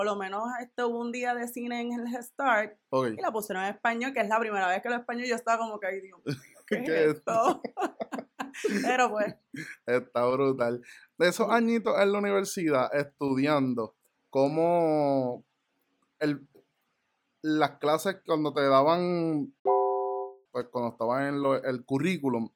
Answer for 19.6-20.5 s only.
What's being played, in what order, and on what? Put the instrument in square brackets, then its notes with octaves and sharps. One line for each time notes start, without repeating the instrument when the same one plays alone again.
[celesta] G4 C5 F#5 A5 B5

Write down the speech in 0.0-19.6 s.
lo menos este, hubo un día de cine en el Head Start y la pusieron en español, que es la primera vez que lo español yo estaba como que, Dios mío, ¿qué, ¿Qué es es esto? pero pues, Está brutal. De esos añitos en la universidad estudiando, ¿cómo el, las clases cuando te daban,